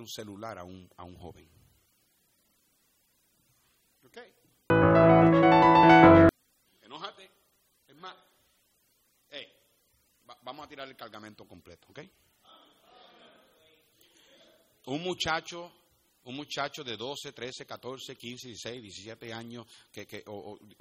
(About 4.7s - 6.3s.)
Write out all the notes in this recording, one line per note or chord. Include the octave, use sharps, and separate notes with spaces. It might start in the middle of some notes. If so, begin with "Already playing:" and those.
Already playing: A1 E3 B4
A1 C#5
E5
E3
F#5
E3 E5
C#5
E3 F#5
A5
E3 B5
A5
E3
F#5
F#1 E4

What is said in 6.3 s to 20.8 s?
Enójate. Es más, hey, vamos a tirar el cargamento completo, ¿ok? Un muchacho un muchacho de 12, 13, 14, 15, 16, 17 años que, que,